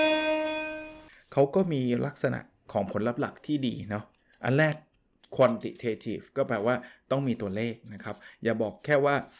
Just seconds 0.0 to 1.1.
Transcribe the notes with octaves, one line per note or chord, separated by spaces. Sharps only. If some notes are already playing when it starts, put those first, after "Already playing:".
Already playing: D#4